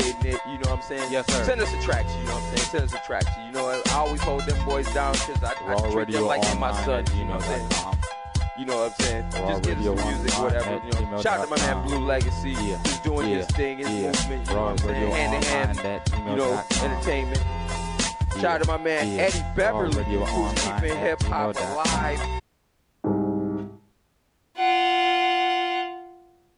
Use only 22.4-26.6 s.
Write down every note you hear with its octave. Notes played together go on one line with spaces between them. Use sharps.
C2 G#2
F4 F#5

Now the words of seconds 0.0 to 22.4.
Nick. You know what I'm saying? Yes, sir. Send us a track. You know what I'm saying? Send us a track. You know, I always hold them boys down because I, I treat them like my son, You know what I'm saying? You know what I'm saying? Raw Just get us some music, whatever. You know, shout out to my man Blue Legacy, Yeah. who's doing Yeah. his thing, his Yeah. movement. You know Raw what I'm saying? Hand in hand. You know, entertainment. Shout out to my man Yeah. Eddie Beverly, who's keeping hip hop alive.